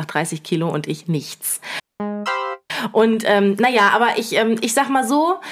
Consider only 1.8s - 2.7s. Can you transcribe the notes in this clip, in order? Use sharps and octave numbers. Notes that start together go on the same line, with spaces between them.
G#3
G4 C5 F5 B5 C6 E6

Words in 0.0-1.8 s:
30 Kilo und ich nichts.